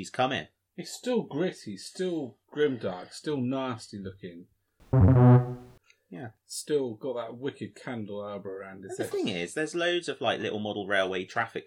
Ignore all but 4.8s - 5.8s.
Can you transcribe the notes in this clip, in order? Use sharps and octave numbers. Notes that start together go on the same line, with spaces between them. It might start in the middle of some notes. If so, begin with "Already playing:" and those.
C3
F#2
C3
B2